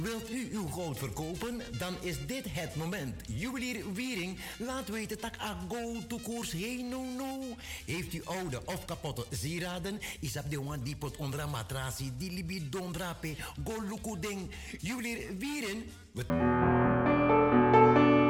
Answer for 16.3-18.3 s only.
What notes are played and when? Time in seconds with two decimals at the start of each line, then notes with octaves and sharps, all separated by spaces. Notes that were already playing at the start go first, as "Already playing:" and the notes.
Already playing: E2
16.40 B2
16.62 E1
16.84 E1
17.06 D4
17.29 A4
17.52 B2
17.73 A4
17.96 D4